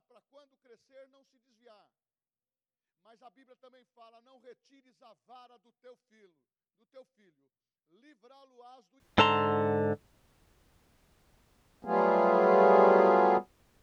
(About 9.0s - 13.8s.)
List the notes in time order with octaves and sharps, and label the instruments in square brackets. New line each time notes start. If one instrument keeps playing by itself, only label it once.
[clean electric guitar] G#2 D3 A4 A5 A#5 C6
[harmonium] F#3 G3 A3 B3 F4 G#4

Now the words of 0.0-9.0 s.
para quando crescer não se desviar. Mas a Bíblia também fala: não retires a vara do teu filho, do teu filho, livrá-lo-ás do